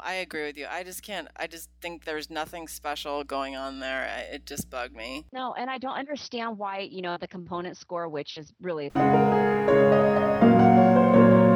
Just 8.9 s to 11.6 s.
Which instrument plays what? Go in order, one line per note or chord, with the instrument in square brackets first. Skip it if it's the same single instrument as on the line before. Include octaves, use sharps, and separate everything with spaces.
[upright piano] C#3 G#3 F#5
A#4
G#4
C#3 G#3 C#5
D#5
D#5
A#2 F#3 A#3 F5
F#5
C#5
C5
A#2 F#3 A#3 C#5
C#5